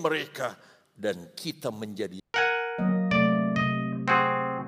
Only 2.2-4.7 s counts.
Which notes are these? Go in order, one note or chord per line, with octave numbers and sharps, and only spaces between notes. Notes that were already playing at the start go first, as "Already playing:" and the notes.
A#4 F#5 G#5
F#3 A#3 D#5
C3 A3 D5
C3 D#5
C4 F#4 G#4